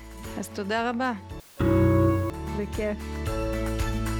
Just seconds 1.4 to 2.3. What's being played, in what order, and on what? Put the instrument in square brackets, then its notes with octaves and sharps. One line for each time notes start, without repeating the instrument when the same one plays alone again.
[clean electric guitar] B1 F#2 [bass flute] E4 [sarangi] C#5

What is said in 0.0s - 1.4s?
אז תודה רבה.